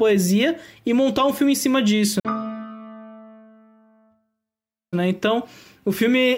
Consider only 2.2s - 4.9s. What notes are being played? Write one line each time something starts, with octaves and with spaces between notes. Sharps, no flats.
A3 D6 D#6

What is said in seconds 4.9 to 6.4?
né? Então o filme